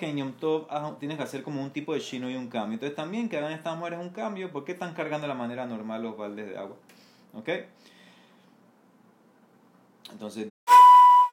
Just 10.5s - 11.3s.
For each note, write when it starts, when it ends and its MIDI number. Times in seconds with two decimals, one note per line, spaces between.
10.69 11.22 83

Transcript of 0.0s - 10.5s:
que en Yom Tov ah, tienes que hacer como un tipo de shinui y un cambio. Entonces también que hagan estas mujeres un cambio, ¿por qué están cargando de la manera normal los baldes de agua? ¿Ok? Entonces